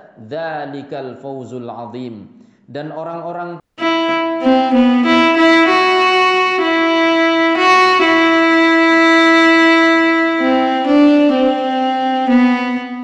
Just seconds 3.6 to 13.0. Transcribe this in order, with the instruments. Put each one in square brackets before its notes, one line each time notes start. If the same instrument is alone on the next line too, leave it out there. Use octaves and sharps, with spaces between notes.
[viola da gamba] E4
C4
B3
E4
E4
F#4
E4
F#4
E4
C4
D4
C4
B3